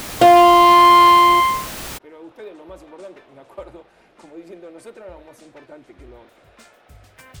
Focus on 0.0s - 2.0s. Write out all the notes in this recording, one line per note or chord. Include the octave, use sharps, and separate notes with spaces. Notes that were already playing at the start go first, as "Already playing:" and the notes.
F4 C6